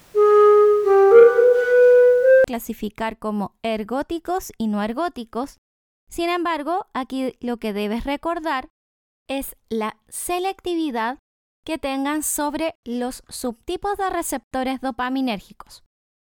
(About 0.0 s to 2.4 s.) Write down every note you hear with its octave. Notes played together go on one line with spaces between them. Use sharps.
G#4
G4
A#4
B4
B4
C5